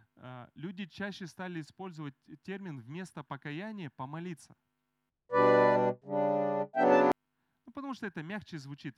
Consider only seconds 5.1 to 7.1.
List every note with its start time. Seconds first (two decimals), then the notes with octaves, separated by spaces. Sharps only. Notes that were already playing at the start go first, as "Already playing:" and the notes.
5.32 B2 G3 D4 B4 D5
6.04 C#3 G3 D4
6.76 C#3 F#3 B3 D4 E5 G5
6.91 A5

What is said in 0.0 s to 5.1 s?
а, люди чаще стали использовать термин вместо покаяния «помолиться».